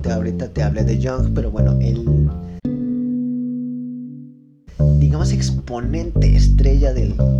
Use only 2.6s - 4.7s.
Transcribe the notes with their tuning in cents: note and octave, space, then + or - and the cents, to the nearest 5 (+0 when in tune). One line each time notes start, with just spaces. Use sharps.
D3 -30 B3 +0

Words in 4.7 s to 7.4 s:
digamos exponente estrella del,